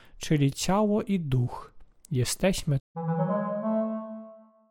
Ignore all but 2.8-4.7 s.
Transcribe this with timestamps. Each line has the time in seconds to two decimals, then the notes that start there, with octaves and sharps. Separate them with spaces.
2.96 E3
3.07 E3
3.18 F#3
3.29 G#3
3.61 A3